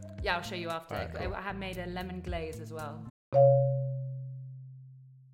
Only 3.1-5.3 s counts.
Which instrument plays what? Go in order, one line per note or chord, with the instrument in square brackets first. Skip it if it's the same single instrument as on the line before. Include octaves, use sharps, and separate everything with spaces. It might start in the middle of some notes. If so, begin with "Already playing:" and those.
[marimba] C3 C#5 F5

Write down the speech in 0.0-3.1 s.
Yeah, I'll show you after. Alright, I- cool. I have made a lemon glaze as well.